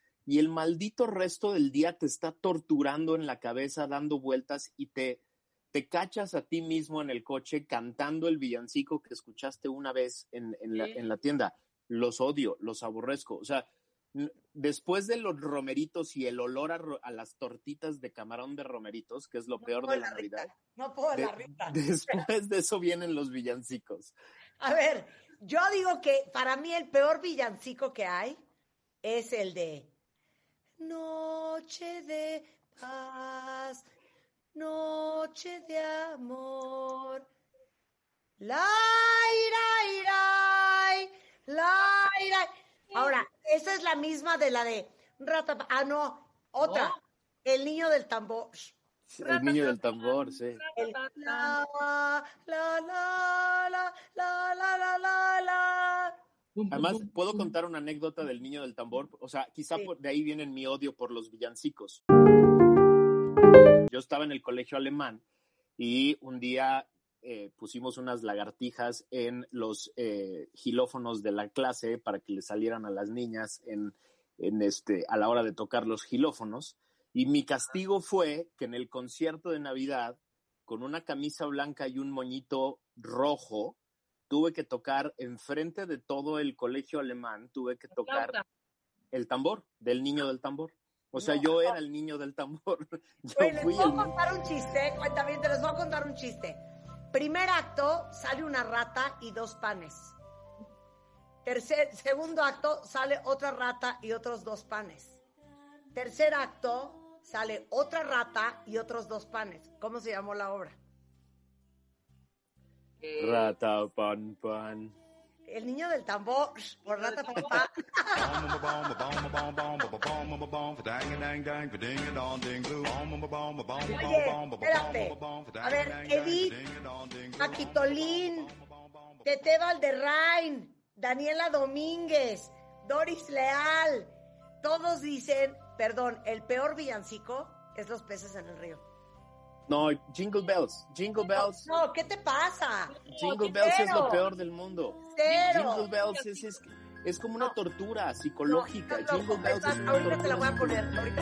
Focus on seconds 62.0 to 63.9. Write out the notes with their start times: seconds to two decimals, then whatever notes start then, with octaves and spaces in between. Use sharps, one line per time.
62.09 D3 G3 A#3 G4
62.26 G#4
62.43 G4
62.59 F4
62.76 G4
63.37 G#4
63.43 D#3 G#3 G4
63.54 C5
63.66 D5